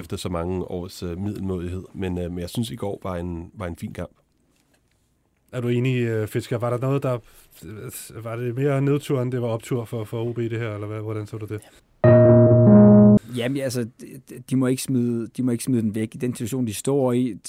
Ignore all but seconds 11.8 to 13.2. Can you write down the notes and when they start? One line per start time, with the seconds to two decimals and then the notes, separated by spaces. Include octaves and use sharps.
12.04 A#2 D#5
12.25 A#2
12.46 A#2
12.67 G#3
12.88 G#3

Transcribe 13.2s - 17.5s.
Jamen, altså, de må, ikke smide, de må ikke smide den væk i den situation, de står i.